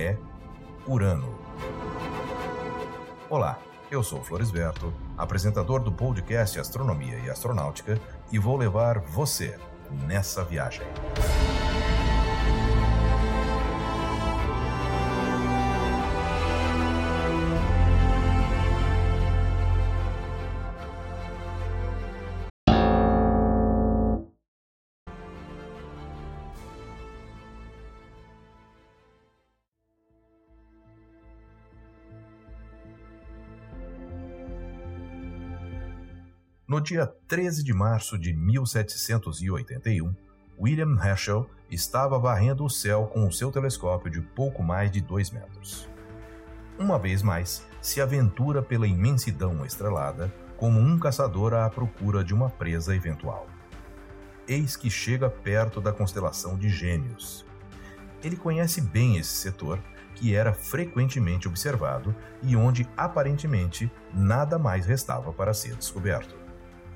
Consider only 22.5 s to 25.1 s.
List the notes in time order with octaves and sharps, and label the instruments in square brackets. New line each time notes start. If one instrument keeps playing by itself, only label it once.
[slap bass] A1 F2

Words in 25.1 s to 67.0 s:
No dia 13 de março de 1781, William Herschel estava varrendo o céu com o seu telescópio de pouco mais de 2 metros. Uma vez mais, se aventura pela imensidão estrelada como um caçador à procura de uma presa eventual. Eis que chega perto da constelação de Gêmeos. Ele conhece bem esse setor, que era frequentemente observado e onde aparentemente nada mais restava para ser descoberto